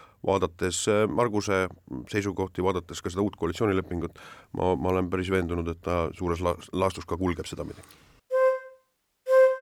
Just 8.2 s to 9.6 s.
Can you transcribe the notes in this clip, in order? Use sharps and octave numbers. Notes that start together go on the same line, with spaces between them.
C5
C5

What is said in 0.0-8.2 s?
vaadates äh, Marguse seisukohti, vaadates ka seda uut koalitsioonilepingut, ma, ma olen päris veendunud, et ta suures la-, laastus ka kulgeb sedapidi.